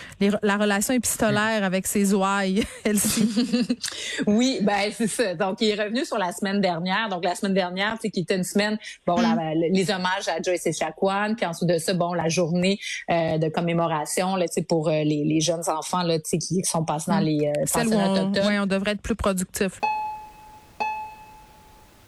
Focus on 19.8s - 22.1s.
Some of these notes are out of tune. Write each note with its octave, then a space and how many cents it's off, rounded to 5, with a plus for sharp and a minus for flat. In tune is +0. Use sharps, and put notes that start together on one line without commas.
A5 -45
A5 -35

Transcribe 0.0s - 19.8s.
les- la relation épistolaire avec ses ouailles. Oui, ben c'est ça. Donc, il est revenu sur la semaine dernière. Donc, la semaine dernière, tu sais, qui était une semaine, bon, la- les hommages à Joyce Echaquan, puis ensuite de ça, bon, la journée euh, de commémoration, là, tu sais, pour euh, les, les jeunes enfants, là, tu sais, qui, sont passés dans les euh, Celle où on, ouais, on devrait être plus productif